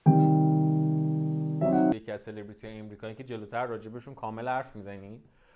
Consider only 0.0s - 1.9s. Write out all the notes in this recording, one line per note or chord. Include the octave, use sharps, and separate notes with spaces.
C3 D#3 G3 G5
F#3 C4 D#4 E5
F#5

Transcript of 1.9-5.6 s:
یکی از سلبریتی های امریکایی که جلوتر راجبشون کامل حرف می‌زنیم.